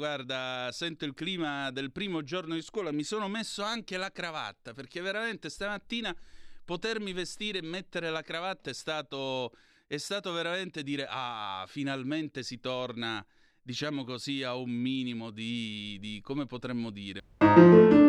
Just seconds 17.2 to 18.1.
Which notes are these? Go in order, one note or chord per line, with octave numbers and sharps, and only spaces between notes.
G#2
F3
A3
D4